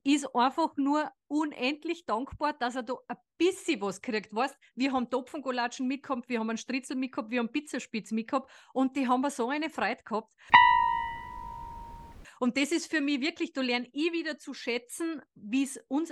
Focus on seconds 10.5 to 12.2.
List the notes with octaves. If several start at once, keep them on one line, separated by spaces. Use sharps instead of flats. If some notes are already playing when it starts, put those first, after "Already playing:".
A#5 B5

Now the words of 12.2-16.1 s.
Und das ist für mich wirklich, da lerne ich wieder zu schätzen, wie es uns